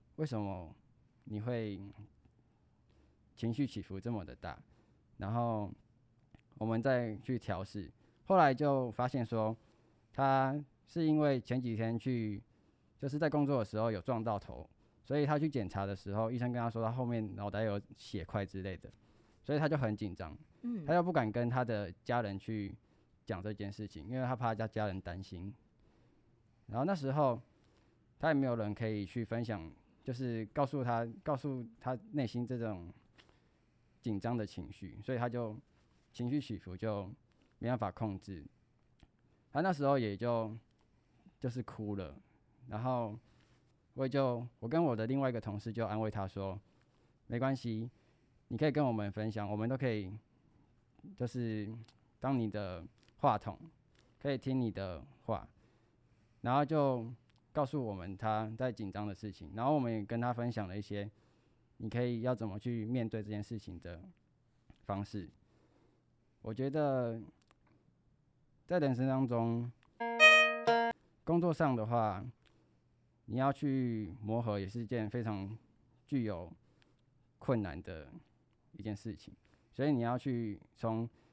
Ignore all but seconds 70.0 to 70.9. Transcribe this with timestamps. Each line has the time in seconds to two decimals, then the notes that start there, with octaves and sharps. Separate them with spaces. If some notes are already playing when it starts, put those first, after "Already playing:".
Already playing: A#3
70.20 D#5
70.67 A#3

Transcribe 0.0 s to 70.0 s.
为什么你会情绪起伏这么的大，然后我们再去调试。”后来就发现说，他是因为前几天去，就是在工作的时候有撞到头，所以他去检查的时候，医生跟他说他后面脑袋有血块之类的，所以他就很紧张，嗯，他又不敢跟他的家人去讲这件事情，因为他怕他家人担心。然后那时候他也没有人可以去分享，就是告诉他，告诉他内心这种紧张的情绪，所以他就情绪起伏就。没办法控制，他那时候也就就是哭了，然后我也就我跟我的另外一个同事就安慰他说，没关系，你可以跟我们分享，我们都可以就是当你的话筒，可以听你的话，然后就告诉我们他在紧张的事情，然后我们也跟他分享了一些你可以要怎么去面对这件事情的方式，我觉得。在人生当中，